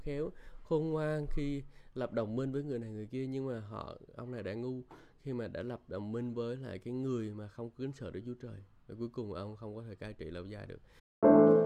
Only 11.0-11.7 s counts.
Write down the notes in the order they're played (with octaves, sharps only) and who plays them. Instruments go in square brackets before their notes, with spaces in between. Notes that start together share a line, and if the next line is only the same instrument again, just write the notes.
[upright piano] E3 A3 D4 A4 C5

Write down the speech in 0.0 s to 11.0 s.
khéo khôn ngoan khi lập đồng minh với người này người kia. Nhưng mà họ ông này đã ngu khi mà đã lập đồng minh với lại cái người mà không kính sợ Đức Chúa Trời. Và cuối cùng ông không có thể cai trị lâu dài được.